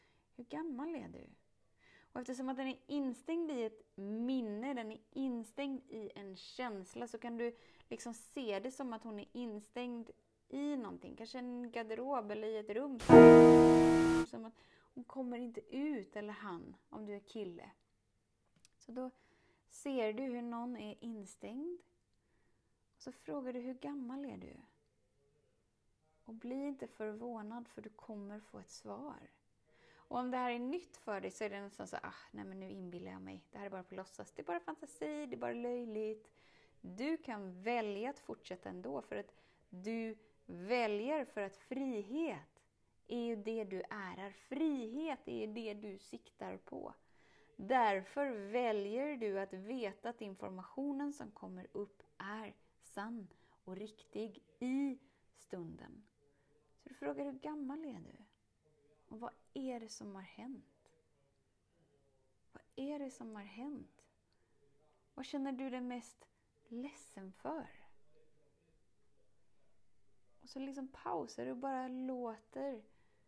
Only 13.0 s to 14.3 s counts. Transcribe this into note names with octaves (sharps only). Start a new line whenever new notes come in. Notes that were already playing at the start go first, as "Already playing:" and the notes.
E3 B3 D#4 A#4